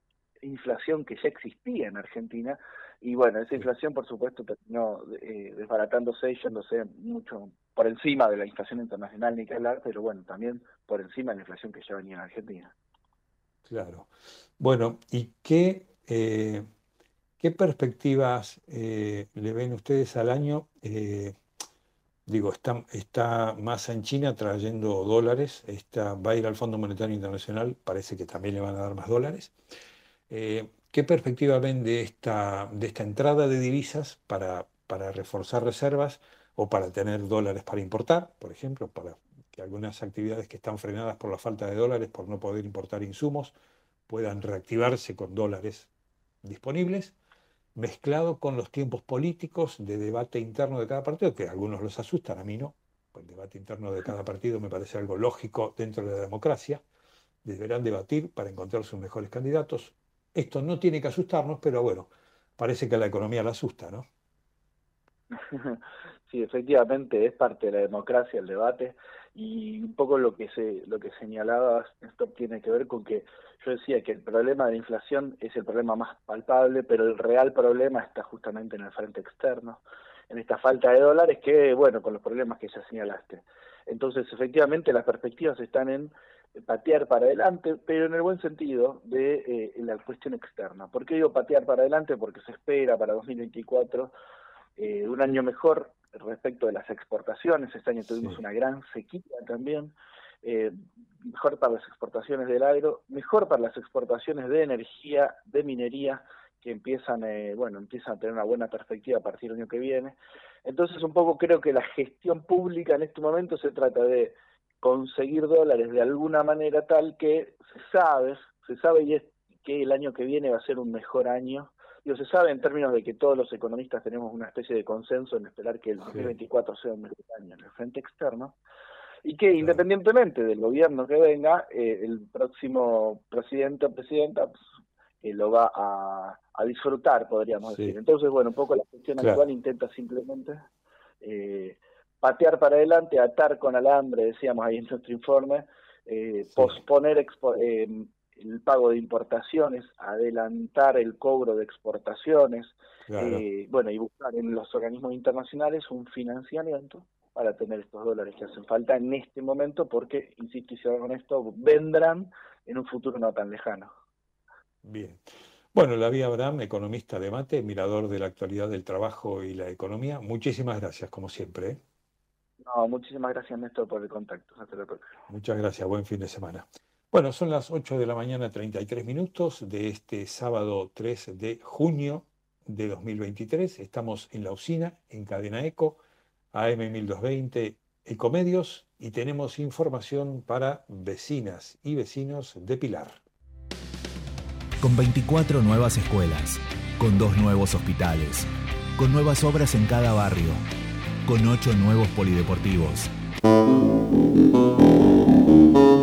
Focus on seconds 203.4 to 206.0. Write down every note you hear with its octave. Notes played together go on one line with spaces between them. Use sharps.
A2
C3
A1
E1
F1
B2
E1
G1
D1
D#2
C#3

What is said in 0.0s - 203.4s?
inflación que ya existía en Argentina y bueno, esa inflación por supuesto terminó eh, desbaratándose y yéndose mucho por encima de la inflación internacional ni que hablar, pero bueno, también por encima de la inflación que ya venía en Argentina. Claro. Bueno, ¿y qué, eh, qué perspectivas eh, le ven ustedes al año? Digo, está, está Massa en China trayendo dólares, está, va a ir al Fondo Monetario Internacional, parece que también le van a dar más dólares. Eh, ¿Qué perspectiva ven de esta, de esta entrada de divisas para, para reforzar reservas o para tener dólares para importar, por ejemplo, para que algunas actividades que están frenadas por la falta de dólares, por no poder importar insumos, puedan reactivarse con dólares disponibles? Mezclado con los tiempos políticos de debate interno de cada partido, que a algunos los asustan, a mí no. El debate interno de cada partido me parece algo lógico dentro de la democracia. Deberán debatir para encontrar sus mejores candidatos. Esto no tiene que asustarnos, pero bueno, parece que la economía la asusta, ¿no? Sí, efectivamente es parte de la democracia el debate y un poco lo que se lo que señalaba esto tiene que ver con que yo decía que el problema de la inflación es el problema más palpable, pero el real problema está justamente en el frente externo, en esta falta de dólares que, bueno, con los problemas que ya señalaste. Entonces, efectivamente, las perspectivas están en patear para adelante, pero en el buen sentido de eh, la cuestión externa. ¿Por qué digo patear para adelante? Porque se espera para 2024 eh, un año mejor respecto de las exportaciones. Este año tuvimos una gran sequía también. eh, mejor para las exportaciones del agro, mejor para las exportaciones de energía, de minería, que empiezan, eh, bueno, empiezan a tener una buena perspectiva a partir del año que viene. Entonces, un poco creo que la gestión pública en este momento se trata de conseguir dólares de alguna manera tal que se sabe, se sabe y es que el año que viene va a ser un mejor año. Digo, se sabe en términos de que todos los economistas tenemos una especie de consenso en esperar que el 2024 sea un año en el frente externo y que independientemente del gobierno que venga, eh, el próximo presidente o presidenta pues, eh, lo va a, disfrutar, podríamos decir. Entonces, bueno, un poco la gestión actual intenta simplemente eh, patear para adelante, atar con alambre, decíamos ahí en nuestro informe, posponer el pago de importaciones, adelantar el cobro de exportaciones, bueno, y buscar en los organismos internacionales un financiamiento para tener estos dólares que hacen falta en este momento, porque, insisto y cierro con esto, vendrán en un futuro no tan lejano. Bien. Bueno, la vía Abraham, economista de mate, mirador de la actualidad del trabajo y la economía. Muchísimas gracias, como siempre. ¿eh? No, muchísimas gracias, Néstor, por el contacto. Hasta la próxima. Muchas gracias, buen fin de semana. Bueno, son las 8 de la mañana, 33 minutos de este sábado 3 de junio de 2023. Estamos en la usina, en Cadena Eco AM1220 Ecomedios y tenemos información para vecinas y vecinos de Pilar. Con 24 nuevas escuelas, con dos nuevos hospitales, con nuevas obras en cada barrio, con ocho nuevos polideportivos,